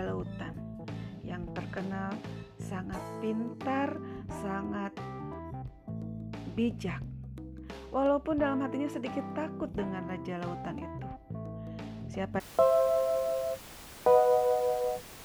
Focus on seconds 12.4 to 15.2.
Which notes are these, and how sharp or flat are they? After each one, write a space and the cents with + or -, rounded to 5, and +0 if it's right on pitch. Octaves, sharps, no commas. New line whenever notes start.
C5 +15 E5 +5
B4 +0 D#5 +0 F#5 +0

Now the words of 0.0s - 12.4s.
lautan yang terkenal sangat pintar, sangat bijak. Walaupun dalam hatinya sedikit takut dengan raja lautan itu. Siapa